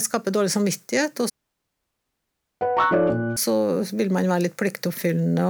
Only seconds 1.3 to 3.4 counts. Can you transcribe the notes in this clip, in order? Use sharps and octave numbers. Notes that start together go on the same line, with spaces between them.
B4 F#5
A#5 C#6 E6 F#6
F3 D#4 A4 C#5 D5
A#2